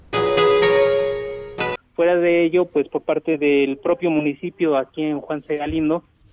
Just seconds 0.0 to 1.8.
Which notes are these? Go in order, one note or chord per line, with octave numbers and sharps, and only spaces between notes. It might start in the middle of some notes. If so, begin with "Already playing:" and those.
A#2 F#3 G#4 B4
G#4 B4
A#4 C#5
B2 B4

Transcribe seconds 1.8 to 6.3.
Fuera de ello, pues por parte del propio municipio aquí en Juan C. Galindo,